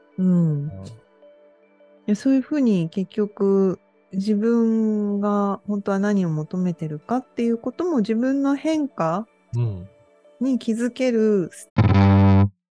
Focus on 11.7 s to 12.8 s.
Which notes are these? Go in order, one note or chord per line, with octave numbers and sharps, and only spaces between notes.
G#2
G2
F#2
G2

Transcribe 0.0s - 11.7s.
うん。うんでそういうふうに結局自分が本当は何を求めてるかっていうことも自分の変化うん。に気づける、